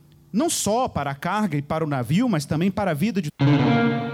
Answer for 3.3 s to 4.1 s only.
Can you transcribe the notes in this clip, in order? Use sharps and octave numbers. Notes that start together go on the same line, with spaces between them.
C#3
D3
C#3
B2
A#3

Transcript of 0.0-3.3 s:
não só para a carga e para o navio, mas também para a vida de